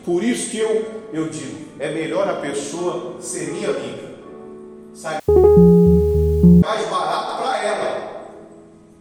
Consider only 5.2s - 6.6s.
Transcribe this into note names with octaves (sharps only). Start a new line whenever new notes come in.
D#2 G#4
F#4
G#4
F3
D#2
D#2
F3